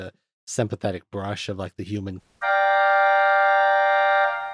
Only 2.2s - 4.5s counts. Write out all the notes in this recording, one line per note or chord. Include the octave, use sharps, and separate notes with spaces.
D5 F5 G5 A#5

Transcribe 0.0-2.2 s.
a sympathetic brush of like the human